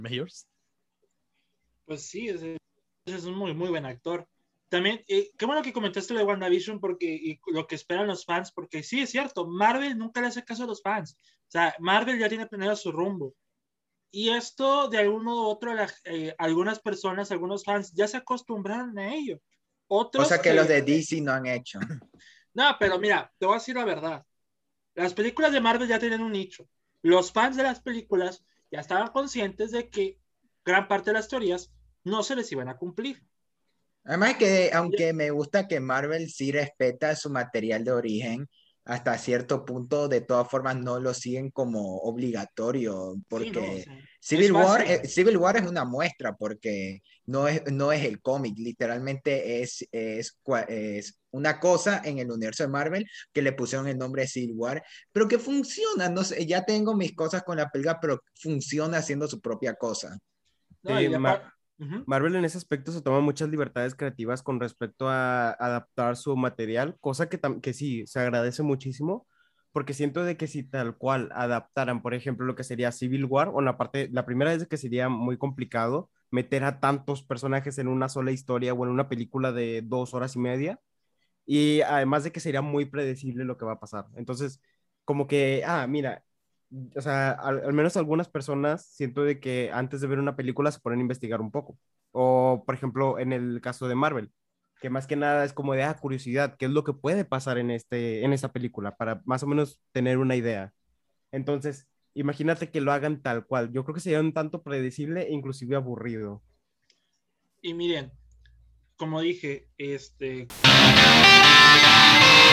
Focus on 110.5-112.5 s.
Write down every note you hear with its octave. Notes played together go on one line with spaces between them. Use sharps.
C#2 C3
D#2
G4
D3
A2 D3
D#3 C5